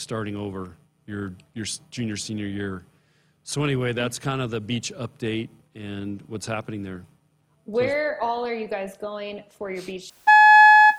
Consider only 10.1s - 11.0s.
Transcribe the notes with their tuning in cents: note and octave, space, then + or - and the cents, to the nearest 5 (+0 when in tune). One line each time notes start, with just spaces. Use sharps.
G#5 +40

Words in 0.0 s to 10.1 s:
starting over your your junior senior year. So anyway, that's kind of the beach update and what's happening there. Where all are you guys going for your beach